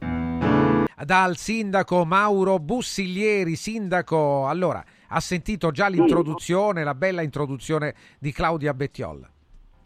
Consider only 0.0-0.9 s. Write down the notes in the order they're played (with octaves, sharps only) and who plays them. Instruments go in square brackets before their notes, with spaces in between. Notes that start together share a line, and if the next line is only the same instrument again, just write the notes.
[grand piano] E2
C#3 E3 A3 D4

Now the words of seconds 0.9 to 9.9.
dal sindaco Mauro Bussiglieri. Sindaco, allora, ha sentito già l'introduzione, la bella introduzione di Claudia Bettiolla.